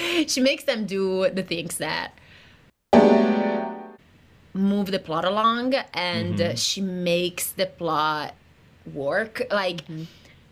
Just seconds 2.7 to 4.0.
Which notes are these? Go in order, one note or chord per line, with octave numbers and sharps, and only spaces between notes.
F#3 G#3 A3 B3 D4 G4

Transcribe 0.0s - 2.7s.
she makes them do the things that